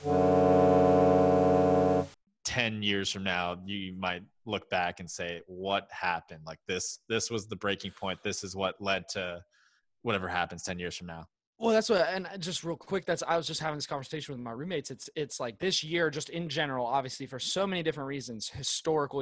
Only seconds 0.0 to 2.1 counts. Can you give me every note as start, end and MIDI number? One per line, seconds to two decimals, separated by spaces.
0.02 1.99 42
0.02 1.99 50